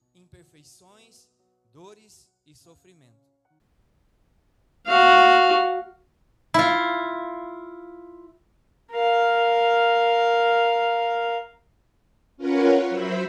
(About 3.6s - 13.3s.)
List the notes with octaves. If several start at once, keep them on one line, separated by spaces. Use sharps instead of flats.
F#4 F5
E4 F4
A#4 F5
C#4 F4 A#4 B4 C#5 F#5
F#3 C5 E5 B5